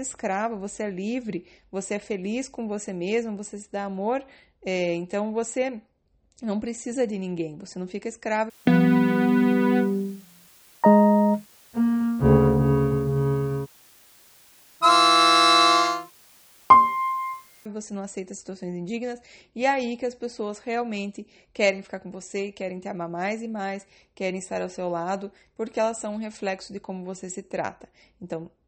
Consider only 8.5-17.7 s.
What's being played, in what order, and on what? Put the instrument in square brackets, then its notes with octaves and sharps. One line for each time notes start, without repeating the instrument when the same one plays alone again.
[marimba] F3 [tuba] G3 [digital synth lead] B3
[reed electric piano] G#3 D#5 A#5
[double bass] A#3
D2 C#3
C#3
C#3
[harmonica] E3 F4 E6
[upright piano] C6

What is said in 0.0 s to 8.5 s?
escravo, você é livre, você é feliz com você mesma, você se dá amor. É, então, você não precisa de ninguém, você não fica escravo